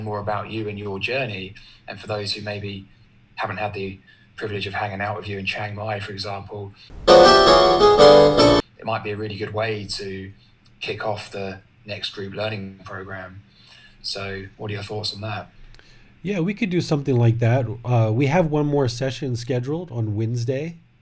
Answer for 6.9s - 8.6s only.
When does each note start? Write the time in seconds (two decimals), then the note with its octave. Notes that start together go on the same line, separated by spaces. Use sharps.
7.08 F3 F#3 G#3 B3 D4 F#4
7.24 D4 G4 D5 E5
7.46 E3 F#3 F4 G#4 C#5
7.80 G#3 G#4
7.98 G2 D3 B3 G#4 F5 C6
8.38 A#1 C#3 A4 D5 C#6